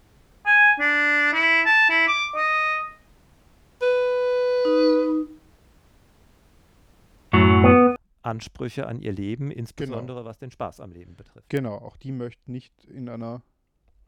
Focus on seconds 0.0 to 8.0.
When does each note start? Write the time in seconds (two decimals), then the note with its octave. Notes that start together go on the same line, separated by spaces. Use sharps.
0.46 G#5
0.80 D4
1.34 E4
1.66 A5
1.90 E4
2.08 D6
2.36 D#5
3.82 B4
4.65 D#4
7.33 F#2 A2 F#3
7.64 B3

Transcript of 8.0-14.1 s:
Ansprüche an ihr Leben, insbesondere was den Spaß am Leben betrifft. Genau, auch die möchten nicht in einer